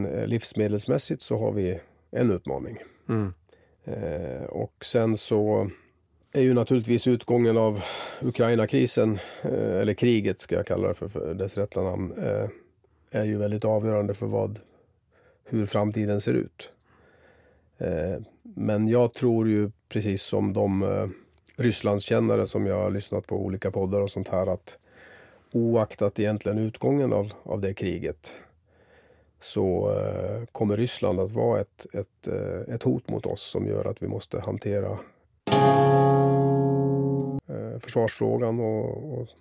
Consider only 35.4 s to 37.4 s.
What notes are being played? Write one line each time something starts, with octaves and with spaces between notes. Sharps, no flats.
F2 C#3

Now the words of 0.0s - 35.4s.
livsmedelsmässigt så har vi en utmaning. Mm. Eh, och sen så är ju naturligtvis utgången av Ukraina-krisen, eh, eller kriget ska jag kalla det för, för dess rätta namn, eh, är ju väldigt avgörande för vad, hur framtiden ser ut. Eh, men jag tror ju precis som de eh, Rysslandskännare som jag har lyssnat på olika poddar och sånt här att oaktat egentligen utgången av, av det kriget så eh, kommer Ryssland att vara ett, ett, eh, ett hot mot oss som gör att vi måste hantera